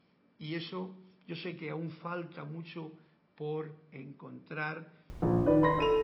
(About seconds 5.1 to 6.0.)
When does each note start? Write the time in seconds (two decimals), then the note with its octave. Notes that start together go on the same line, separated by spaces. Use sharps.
5.22 A#1
5.46 D#3 B4 D5
5.63 B5 C6 A#6
5.79 A4 D#7 F7